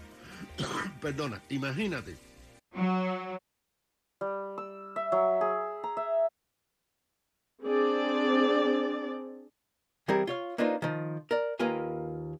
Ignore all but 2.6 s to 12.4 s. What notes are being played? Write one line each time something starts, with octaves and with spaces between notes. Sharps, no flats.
F#3
G3
E6
E5
F#3
G#4
A#5
E5
C4 D4 G#4 D5
E3 G3 C4 G#4 A#4
F4 C#5 F5
A#3 D4 D#4 F4 B4 C5
D#3 F3
A#4 D5
D#2 A#3 F4 A#4 B4 G#5